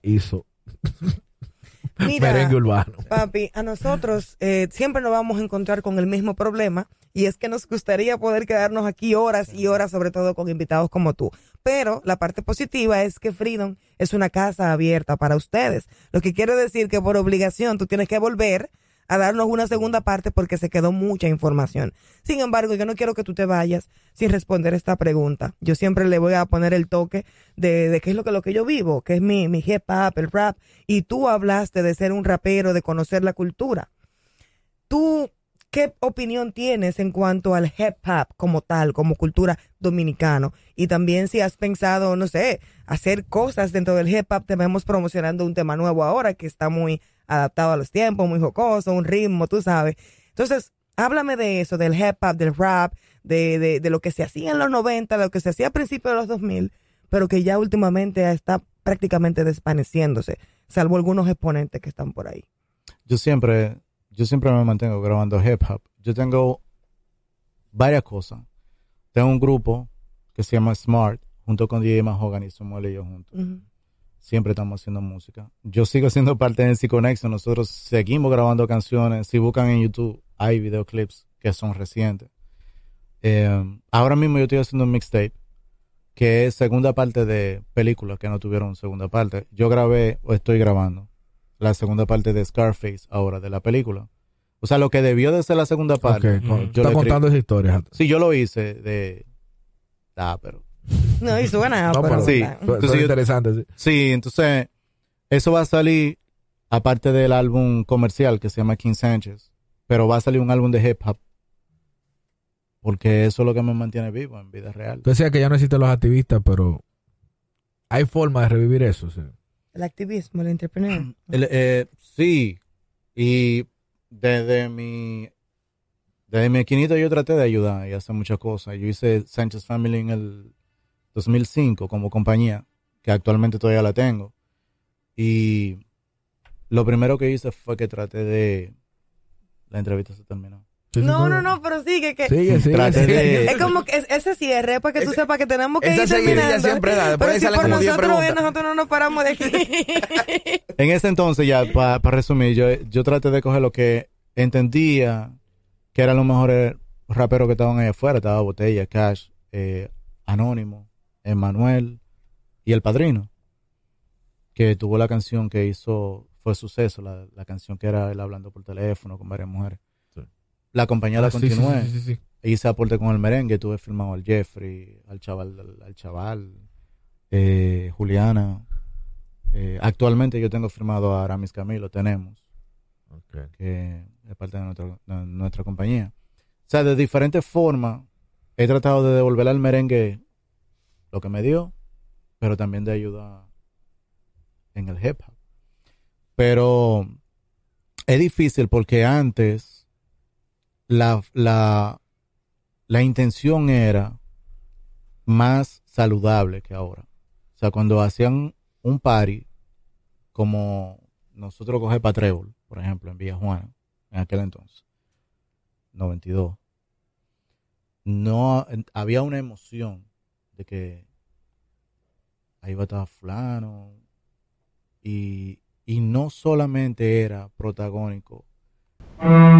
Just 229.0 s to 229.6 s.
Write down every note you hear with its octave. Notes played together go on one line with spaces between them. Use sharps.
E3